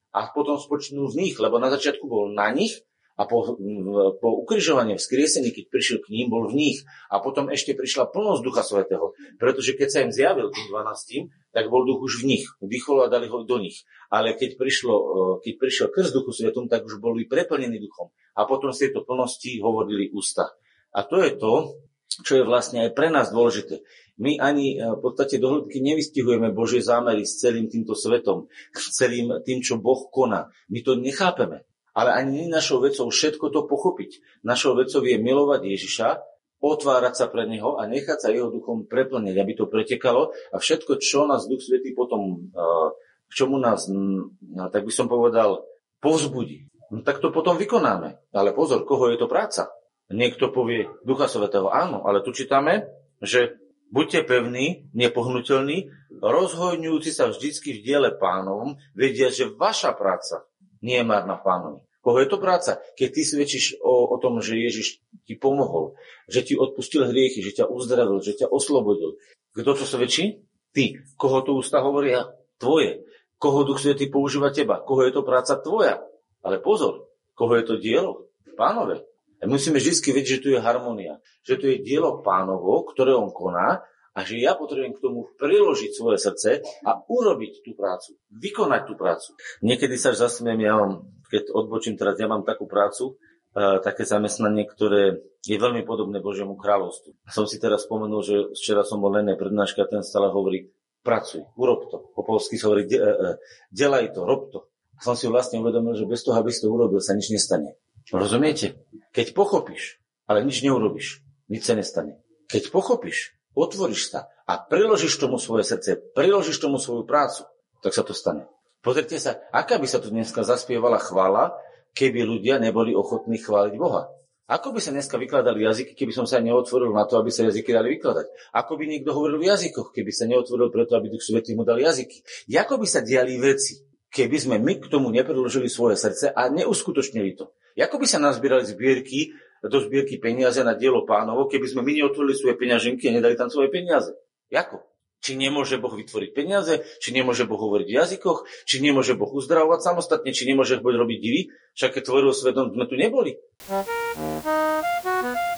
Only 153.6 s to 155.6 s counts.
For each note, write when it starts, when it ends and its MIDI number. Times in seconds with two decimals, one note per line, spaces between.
153.69 153.80 55
153.88 154.12 70
154.13 154.38 39
154.45 154.80 63
154.83 154.98 77
155.05 155.21 66
155.23 155.33 59
155.35 155.53 77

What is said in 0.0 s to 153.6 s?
A potom spočinul z nich, lebo na začiatku bol na nich a po, po ukrižovaní, vzkriesení, keď prišiel k ním, bol v nich. A potom ešte prišla plnosť Ducha Svetého. Pretože keď sa im zjavil tým 12, tak bol duch už v nich. Vdychol a dali ho do nich. Ale keď, prišlo, keď prišiel krst Duchu Svetom, tak už boli preplnení duchom. A potom z tejto plnosti hovorili ústa. A to je to, čo je vlastne aj pre nás dôležité. My ani e, v podstate do hĺbky nevystihujeme Božie zámery s celým týmto svetom, s celým tým, čo Boh koná. My to nechápeme. Ale ani nie našou vecou všetko to pochopiť. Našou vecou je milovať Ježiša, otvárať sa pre Neho a nechať sa Jeho duchom preplniť, aby to pretekalo a všetko, čo nás Duch Svetý potom, e, k čomu nás, no, tak by som povedal, povzbudí, no, tak to potom vykonáme. Ale pozor, koho je to práca? Niekto povie Ducha Svetého, áno, ale tu čítame, že buďte pevní, nepohnutelní, rozhojňujúci sa vždycky v diele pánovom, vedia, že vaša práca nie je marná pánovi. Koho je to práca? Keď ty svedčíš o, o tom, že Ježiš ti pomohol, že ti odpustil hriechy, že ťa uzdravil, že ťa oslobodil. Kto to svedčí? Ty. Koho to ústa hovoria? Tvoje. Koho Duch Svetý používa teba? Koho je to práca tvoja? Ale pozor, koho je to dielo? Pánové. A musíme vždy vedieť, že tu je harmonia, že tu je dielo pánovo, ktoré on koná a že ja potrebujem k tomu priložiť svoje srdce a urobiť tú prácu, vykonať tú prácu. Niekedy sa zasmiem, ja mám, keď odbočím teraz, ja mám takú prácu, uh, také zamestnanie, ktoré je veľmi podobné Božiemu kráľovstvu. Som si teraz spomenul, že včera som bol len prednáška, ten stále hovorí, pracuj, urob to. Po polsky hovorí, de, uh, delaj to, rob to. Som si vlastne uvedomil, že bez toho, aby si to urobil, sa nič nestane. Rozumiete? Keď pochopíš, ale nič neurobiš, nič sa nestane. Keď pochopíš, otvoríš sa a priložíš tomu svoje srdce, priložíš tomu svoju prácu, tak sa to stane. Pozrite sa, aká by sa tu dneska zaspievala chvála, keby ľudia neboli ochotní chváliť Boha. Ako by sa dneska vykladali jazyky, keby som sa neotvoril na to, aby sa jazyky dali vykladať? Ako by niekto hovoril v jazykoch, keby sa neotvoril preto, aby Duch Svetý mu dal jazyky? Ako by sa diali veci, keby sme my k tomu nepriložili svoje srdce a neuskutočnili to? Ako by sa nazbierali zbierky, do zbierky peniaze na dielo pánovo, keby sme my neotvorili svoje peňaženky a nedali tam svoje peniaze? Ako? Či nemôže Boh vytvoriť peniaze, či nemôže Boh hovoriť v jazykoch, či nemôže Boh uzdravovať samostatne, či nemôže Boh robiť divy, však keď tvoril svetom, sme tu neboli.